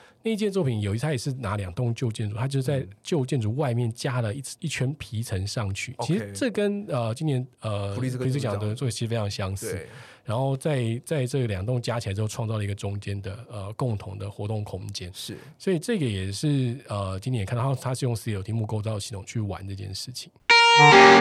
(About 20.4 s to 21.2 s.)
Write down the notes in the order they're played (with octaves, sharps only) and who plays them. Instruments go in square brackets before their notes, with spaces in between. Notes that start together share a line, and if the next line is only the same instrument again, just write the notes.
[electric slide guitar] A#4
[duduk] D3
[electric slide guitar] A#3 C#4 [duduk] G4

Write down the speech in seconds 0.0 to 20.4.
那一件作品有一，他也是拿两栋旧建筑，他就是在旧建筑外面加了一一圈皮层上去。Okay, 其实这跟呃今年呃普利兹奖的作品其实非常相似。然后在在这两栋加起来之后，创造了一个中间的呃共同的活动空间。是，所以这个也是呃今年也看到他他是用 CLT 木构造系统去玩这件事情。